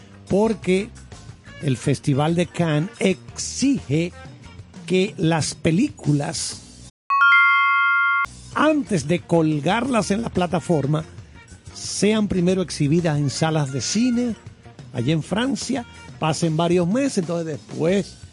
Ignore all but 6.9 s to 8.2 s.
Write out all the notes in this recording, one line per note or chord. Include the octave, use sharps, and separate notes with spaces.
C#6
F6
C7